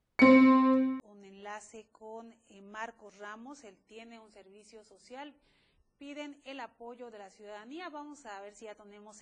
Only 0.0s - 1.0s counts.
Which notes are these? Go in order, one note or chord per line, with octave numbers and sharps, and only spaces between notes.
C4 C#7